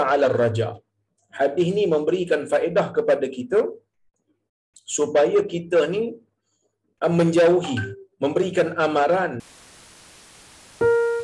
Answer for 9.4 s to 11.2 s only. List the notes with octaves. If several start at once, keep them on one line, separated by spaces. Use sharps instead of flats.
A#4